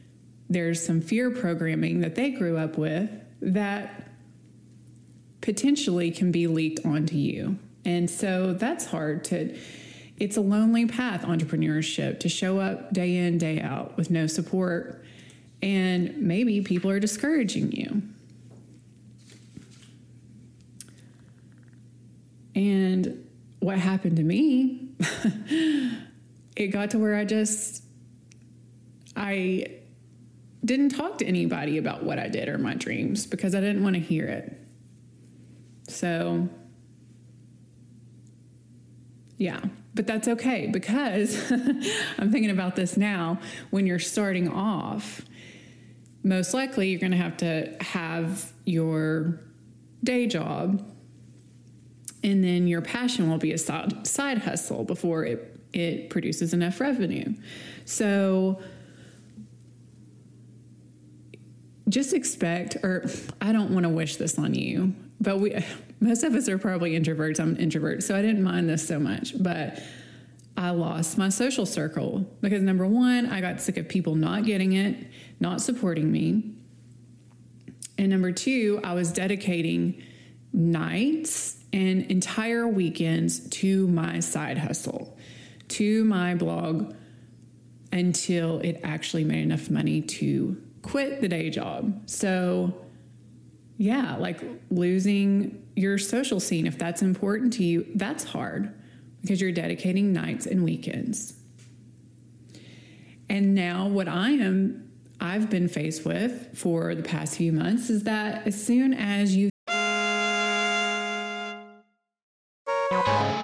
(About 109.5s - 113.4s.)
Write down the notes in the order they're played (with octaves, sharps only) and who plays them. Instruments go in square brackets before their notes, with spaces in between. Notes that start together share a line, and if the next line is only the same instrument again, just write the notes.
[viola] G#3 F5
[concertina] A#4 [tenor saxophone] C#5
[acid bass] F#3 [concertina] B4 C5
[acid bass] G#2 [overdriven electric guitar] A3 G#4 [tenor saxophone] C#5
[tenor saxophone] C#3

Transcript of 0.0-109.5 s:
there's some fear programming that they grew up with that potentially can be leaked onto you. And so that's hard to it's a lonely path, entrepreneurship, to show up day in, day out with no support. And maybe people are discouraging you. And what happened to me, it got to where I just, I didn't talk to anybody about what I did or my dreams because I didn't want to hear it. So, yeah, but that's okay because I'm thinking about this now. When you're starting off, most likely you're going to have to have your day job and then your passion will be a side hustle before it, it produces enough revenue. So just expect, or I don't want to wish this on you, but we most of us are probably introverts. I'm an introvert, so I didn't mind this so much, but I lost my social circle because number one, I got sick of people not getting it, not supporting me. And number two, I was dedicating nights and entire weekends to my side hustle, to my blog until it actually made enough money to quit the day job. So, yeah, like losing your social scene, if that's important to you, that's hard because you're dedicating nights and weekends. And now, what I am I've been faced with for the past few months is that as soon as you